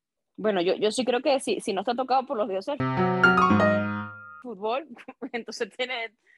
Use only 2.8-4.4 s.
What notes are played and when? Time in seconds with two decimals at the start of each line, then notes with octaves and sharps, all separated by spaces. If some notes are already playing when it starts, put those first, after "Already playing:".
Already playing: C3
2.97 F#3
3.23 F#3 F6
3.37 D#6
3.42 C#6
3.50 G#2
3.60 D#5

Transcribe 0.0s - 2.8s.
Bueno, yo, yo sí creo que si, si no está tocado por los dioses del